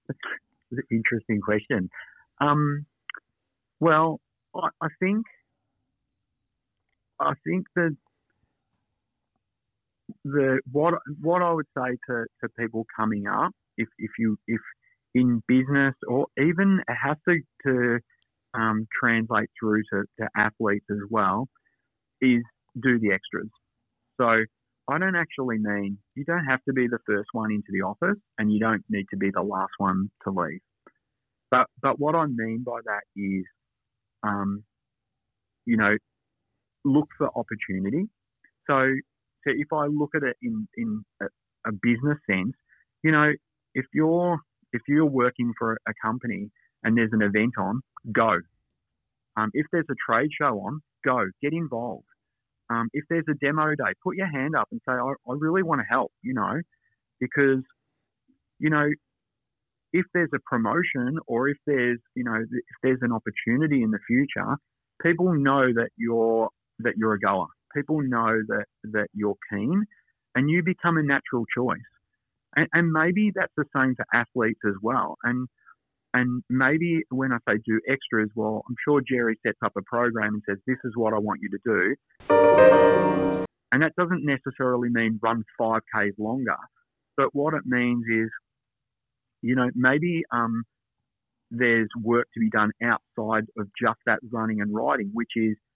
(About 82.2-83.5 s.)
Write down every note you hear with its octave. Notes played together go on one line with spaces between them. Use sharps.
G2 A#4 D5
A#4 D5
D#3 F#3
C5 D#5
G2 A#4 D5
D#3 F#3
F#2